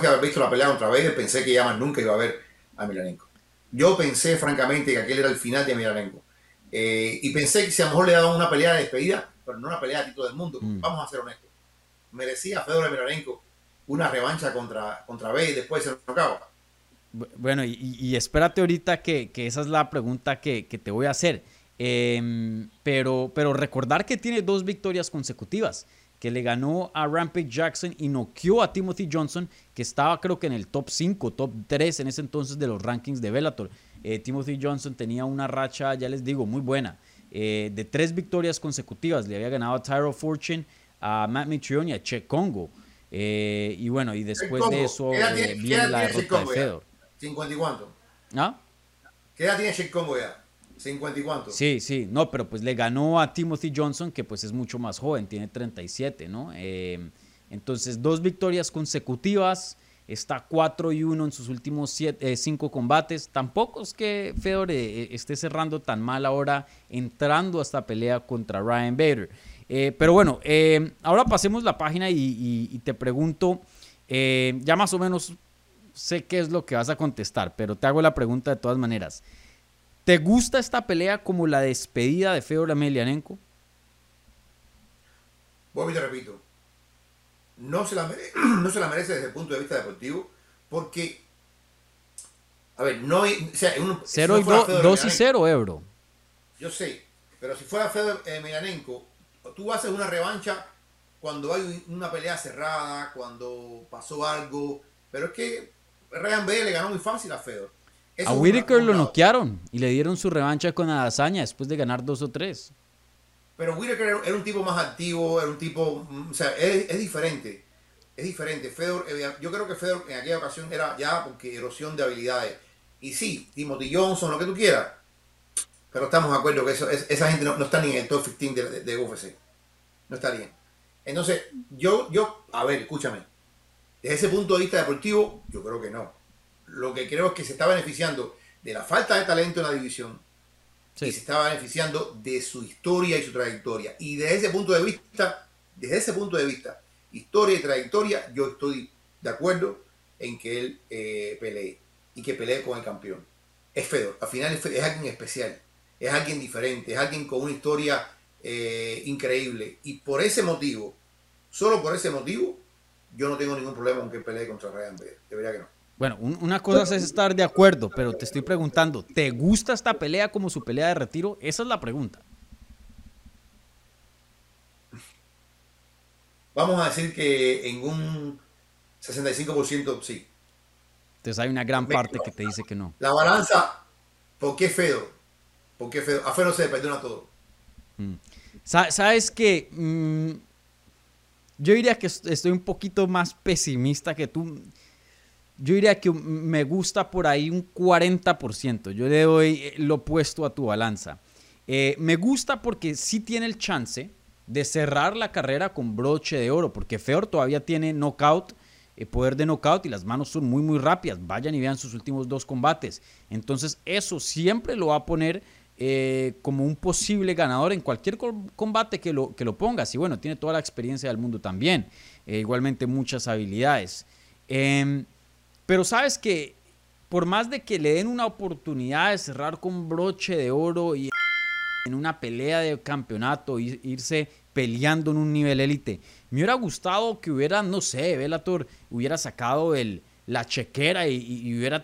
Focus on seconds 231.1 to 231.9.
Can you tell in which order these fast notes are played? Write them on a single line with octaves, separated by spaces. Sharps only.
F6 C7 A6 G7